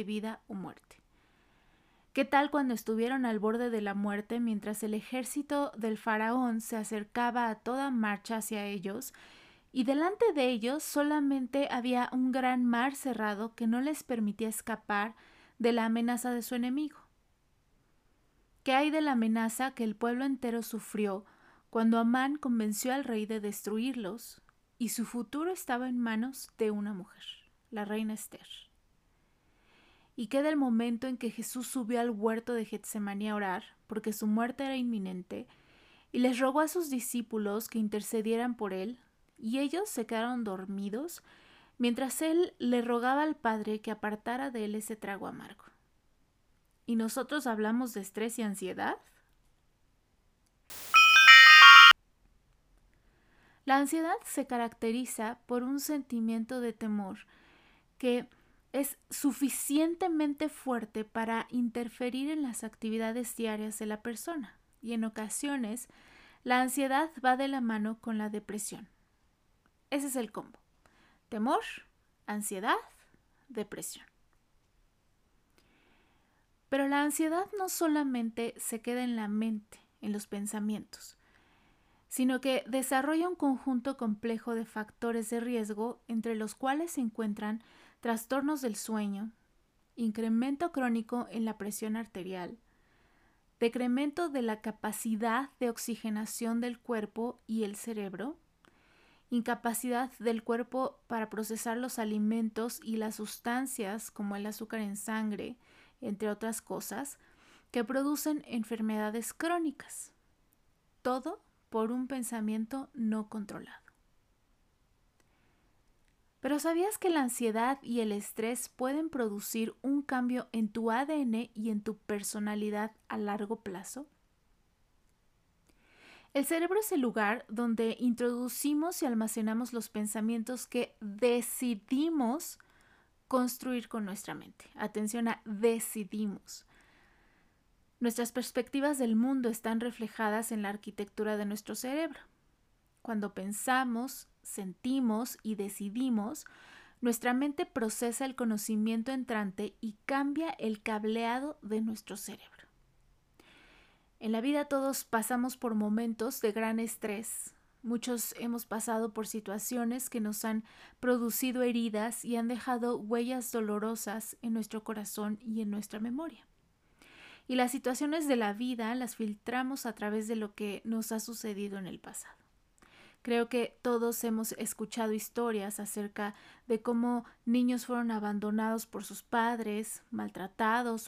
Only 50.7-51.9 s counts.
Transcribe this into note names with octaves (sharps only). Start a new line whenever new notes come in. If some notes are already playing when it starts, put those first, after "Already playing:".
E6 D#7 G7
G6 D#7
E6 A#6 C7 D7 F#7
D#6 D#7
C#6 F6 F7
E6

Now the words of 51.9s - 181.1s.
La ansiedad se caracteriza por un sentimiento de temor que es suficientemente fuerte para interferir en las actividades diarias de la persona y en ocasiones la ansiedad va de la mano con la depresión. Ese es el combo. Temor, ansiedad, depresión. Pero la ansiedad no solamente se queda en la mente, en los pensamientos, sino que desarrolla un conjunto complejo de factores de riesgo entre los cuales se encuentran trastornos del sueño, incremento crónico en la presión arterial, decremento de la capacidad de oxigenación del cuerpo y el cerebro, incapacidad del cuerpo para procesar los alimentos y las sustancias como el azúcar en sangre, entre otras cosas, que producen enfermedades crónicas. Todo por un pensamiento no controlado. Pero ¿sabías que la ansiedad y el estrés pueden producir un cambio en tu ADN y en tu personalidad a largo plazo? El cerebro es el lugar donde introducimos y almacenamos los pensamientos que decidimos construir con nuestra mente. Atención a decidimos. Nuestras perspectivas del mundo están reflejadas en la arquitectura de nuestro cerebro. Cuando pensamos, sentimos y decidimos, nuestra mente procesa el conocimiento entrante y cambia el cableado de nuestro cerebro. En la vida todos pasamos por momentos de gran estrés, Muchos hemos pasado por situaciones que nos han producido heridas y han dejado huellas dolorosas en nuestro corazón y en nuestra memoria. Y las situaciones de la vida las filtramos a través de lo que nos ha sucedido en el pasado. Creo que todos hemos escuchado historias acerca de cómo niños fueron abandonados por sus padres, maltratados